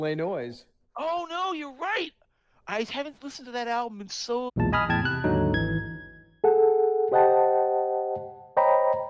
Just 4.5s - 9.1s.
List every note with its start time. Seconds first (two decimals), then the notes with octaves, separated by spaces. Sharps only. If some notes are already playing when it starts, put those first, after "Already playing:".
4.56 B1 E2 A#2 G#3 A5
4.73 D#5 G#5 B5 D#6 F6
4.89 E2 A2 G5 A5 G#6
5.03 C3 F#6
5.24 D#2 G#2 D3 F#3 D#4
5.53 G#1 E3 G#6
6.44 G#4 A4 F#5
7.12 G4 C5 D#5 F#5 G5 A5
8.57 C5 C#5 D#5 G5 A#5 B5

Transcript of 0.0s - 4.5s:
Le Noise. oh no, you're right. I haven't listened to that album in so